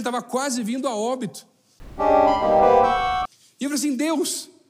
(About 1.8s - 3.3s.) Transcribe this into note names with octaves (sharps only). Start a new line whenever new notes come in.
G#3 C#4 D4 G4
B5 C6
B2 G3 A#3 D#4 G4
A#3 B3 G4 B4 C5
F#5 C#6 D6 E6 G6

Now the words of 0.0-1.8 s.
estava quase vindo a óbito.